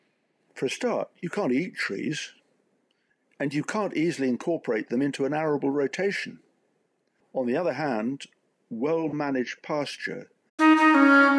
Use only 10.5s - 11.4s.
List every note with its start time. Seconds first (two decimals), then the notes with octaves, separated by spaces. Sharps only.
10.59 D#4
10.77 D#4
10.94 C#4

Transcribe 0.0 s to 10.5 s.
For a start, you can't eat trees, and you can't easily incorporate them into an arable rotation. On the other hand, well managed pasture